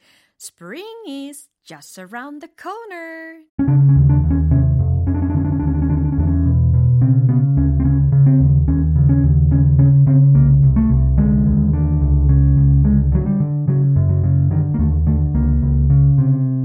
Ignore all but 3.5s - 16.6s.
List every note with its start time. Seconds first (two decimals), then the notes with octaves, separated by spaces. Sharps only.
3.59 C#4
3.68 C#3 D4
3.89 C#4
3.96 D#2
4.09 D4
4.24 D#2
4.30 C#4
4.51 C3 C#4
4.79 F2
5.07 F2 C#4
5.14 D4
5.22 C#4
5.30 D4
5.35 D3 C#4
5.45 D4
5.52 C#4
5.60 D4
5.62 D#2
5.67 C#4
5.74 D4
5.82 C#4
5.90 D3 D4
5.97 C#4
6.04 D4
6.12 C#4
6.18 E2 D4
6.27 C#4
6.45 B2
6.74 B2
7.01 C#3 C4
7.29 C#3 B3
7.57 D2 C#4
7.80 C4
7.84 C#3 C#4
8.12 C#3
8.26 C4
8.40 D#2
8.68 D#2 C#4
8.96 C#3
9.09 C#4
9.23 D#2
9.51 C#3 C#4
9.79 C#3 C#4
10.07 C#3 C4
10.34 C2 A#3
10.63 C2
10.76 A3
10.90 C2
11.18 D3 G#3
11.46 D#2
11.73 D3
12.01 C#2
12.29 C#3
12.57 C#2
12.84 D3 G#3
13.12 D3 F#3
13.26 G3
13.40 D3
13.68 C#3 F#3
13.96 F#2
14.09 F#3
14.24 C#3
14.51 D3 D#3
14.74 A#3
14.79 D#2 A3
15.07 D3 A3
15.34 C#2 A#3
15.63 C#2
15.90 C#3
16.18 C3